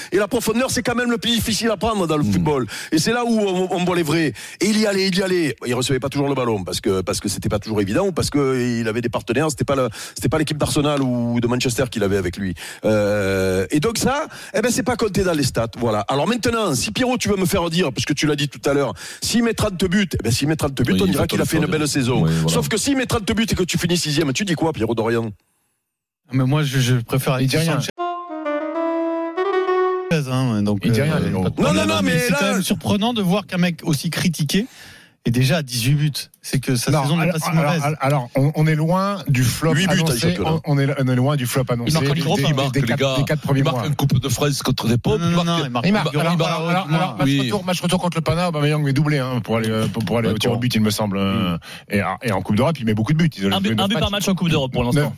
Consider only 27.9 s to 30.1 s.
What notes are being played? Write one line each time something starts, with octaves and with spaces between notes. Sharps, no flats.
F4
D#4
D4
D#4
E4
F#4
G4
F#4
F#4